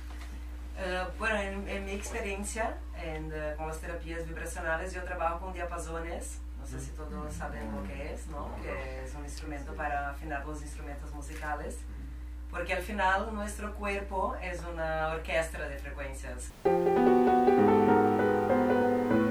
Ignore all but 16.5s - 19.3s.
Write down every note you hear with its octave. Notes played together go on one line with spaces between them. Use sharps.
F3 G4
G4
B3
F#4
B3 F#4
G4
G#2
A4
G#2 A#4
G#3 B4
B3 C5
B4
B3
A2 B4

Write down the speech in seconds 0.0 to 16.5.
Eh, bueno, en, en mi experiencia en, eh, con las terapias vibracionales, yo trabajo con diapasones. No sé si todos saben lo que es, ¿no? Que es un instrumento para afinar los instrumentos musicales. Porque al final nuestro cuerpo es una orquesta de frecuencias.